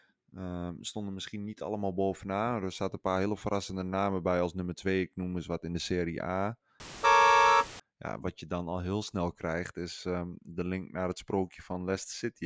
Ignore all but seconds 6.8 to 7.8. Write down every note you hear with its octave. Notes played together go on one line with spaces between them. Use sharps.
A4 A#4 C#5 A#5 D6 E6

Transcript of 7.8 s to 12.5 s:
Ja, wat je dan al heel snel krijgt is ehm, de link naar het sprookje van Leicester City.